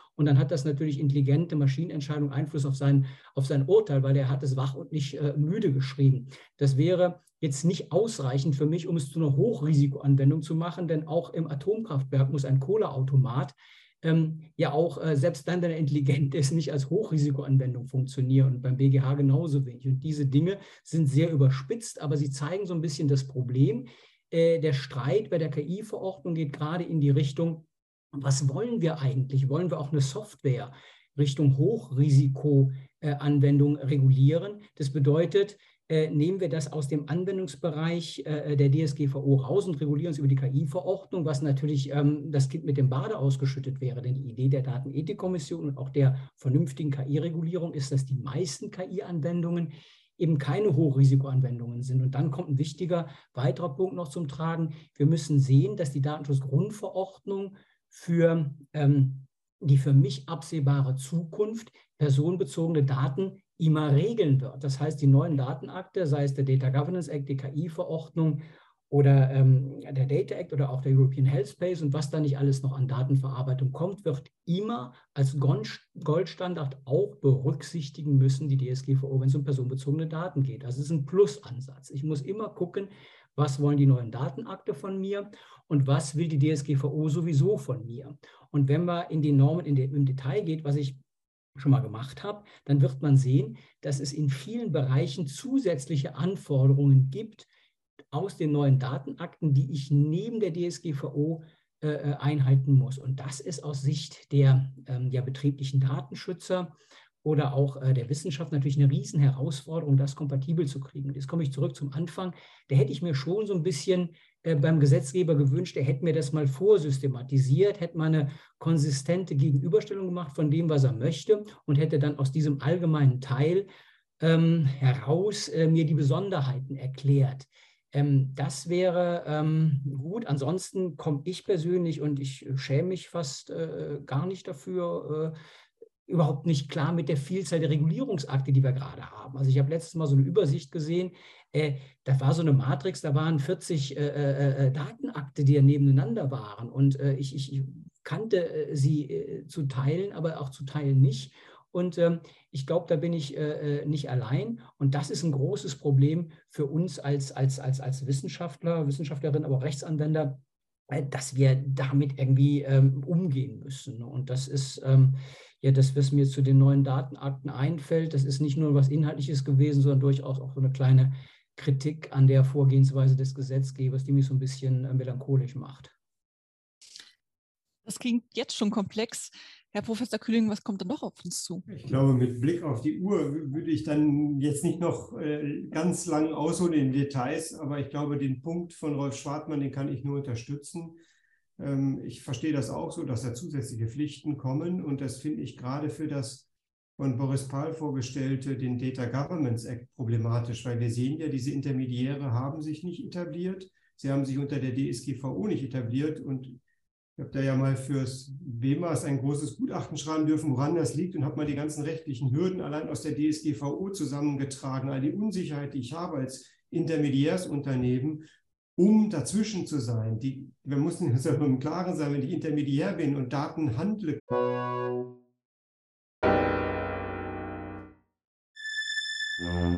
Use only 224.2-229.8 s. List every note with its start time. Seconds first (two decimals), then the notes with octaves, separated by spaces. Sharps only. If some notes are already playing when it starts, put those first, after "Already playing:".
224.30 B2 B4 C#5
226.23 F#1 B1 B3 D4 G4
228.54 A6
229.37 F2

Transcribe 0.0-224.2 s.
Und dann hat das natürlich intelligente Maschinenentscheidung Einfluss auf sein, auf sein Urteil, weil er hat es wach und nicht äh, müde geschrieben. Das wäre jetzt nicht ausreichend für mich, um es zu einer Hochrisikoanwendung zu machen, denn auch im Atomkraftwerk muss ein Kohleautomat ähm, ja auch, äh, selbst dann, wenn er intelligent ist, nicht als Hochrisikoanwendung funktionieren und beim BGH genauso wenig. Und diese Dinge sind sehr überspitzt, aber sie zeigen so ein bisschen das Problem. Äh, der Streit bei der KI-Verordnung geht gerade in die Richtung, was wollen wir eigentlich? Wollen wir auch eine Software Richtung Hochrisikoanwendung regulieren? Das bedeutet, äh, nehmen wir das aus dem Anwendungsbereich äh, der DSGVO raus und regulieren es über die KI-Verordnung, was natürlich ähm, das Kind mit dem Bade ausgeschüttet wäre. Denn die Idee der Datenethikkommission und auch der vernünftigen KI-Regulierung ist, dass die meisten KI-Anwendungen eben keine Hochrisikoanwendungen sind. Und dann kommt ein wichtiger weiterer Punkt noch zum Tragen. Wir müssen sehen, dass die Datenschutzgrundverordnung für ähm, die für mich absehbare Zukunft personenbezogene Daten immer regeln wird. Das heißt, die neuen Datenakte, sei es der Data Governance Act, die KI-Verordnung oder ähm, der Data Act oder auch der European Health Space und was da nicht alles noch an Datenverarbeitung kommt, wird immer als Goldstandard auch berücksichtigen müssen, die DSGVO, wenn es um personenbezogene Daten geht. Das ist ein Plusansatz. Ich muss immer gucken, was wollen die neuen Datenakte von mir und was will die DSGVO sowieso von mir. Und wenn man in die Normen in den, im Detail geht, was ich schon mal gemacht habe, dann wird man sehen, dass es in vielen Bereichen zusätzliche Anforderungen gibt aus den neuen Datenakten, die ich neben der DSGVO äh, einhalten muss. Und das ist aus Sicht der, ähm, der betrieblichen Datenschützer oder auch äh, der Wissenschaft natürlich eine Riesenherausforderung, das kompatibel zu kriegen. Jetzt komme ich zurück zum Anfang. Da hätte ich mir schon so ein bisschen äh, beim Gesetzgeber gewünscht, er hätte mir das mal vorsystematisiert, hätte mal eine konsistente Gegenüberstellung gemacht von dem, was er möchte und hätte dann aus diesem allgemeinen Teil ähm, heraus äh, mir die Besonderheiten erklärt. Ähm, das wäre ähm, gut. Ansonsten komme ich persönlich und ich schäme mich fast äh, gar nicht dafür, äh, überhaupt nicht klar mit der Vielzahl der Regulierungsakte, die wir gerade haben. Also ich habe letztes Mal so eine Übersicht gesehen, äh, da war so eine Matrix, da waren 40 äh, äh, äh, Datenakte, die ja nebeneinander waren. Und äh, ich, ich, kannte äh, sie zu teilen, aber auch zu teilen nicht. Und ähm, ich glaube, da bin ich äh, nicht allein. Und das ist ein großes Problem für uns als, als, als, als Wissenschaftler, Wissenschaftlerin, aber auch Rechtsanwender, äh, dass wir damit irgendwie ähm, umgehen müssen. Und das ist ähm, ja das, was mir zu den neuen Datenakten einfällt. Das ist nicht nur was Inhaltliches gewesen, sondern durchaus auch so eine kleine Kritik an der Vorgehensweise des Gesetzgebers, die mich so ein bisschen äh, melancholisch macht. Das klingt jetzt schon komplex. Herr Professor Kühling, was kommt da noch auf uns zu? Ich glaube, mit Blick auf die Uhr würde ich dann jetzt nicht noch äh, ganz lang ausholen in Details, aber ich glaube, den Punkt von Rolf Schwartmann, den kann ich nur unterstützen. Ähm, ich verstehe das auch so, dass da zusätzliche Pflichten kommen. Und das finde ich gerade für das von Boris Pahl vorgestellte, den Data Governance Act problematisch, weil wir sehen ja, diese Intermediäre haben sich nicht etabliert. Sie haben sich unter der DSGVO nicht etabliert. Und ich habe da ja mal fürs BEMAS ein großes Gutachten schreiben dürfen, woran das liegt und habe mal die ganzen rechtlichen Hürden allein aus der DSGVO zusammengetragen, all die Unsicherheit, die ich habe als Intermediärsunternehmen, um dazwischen zu sein. Die, wir müssen uns ja im Klaren sein, wenn ich Intermediär bin und Daten handle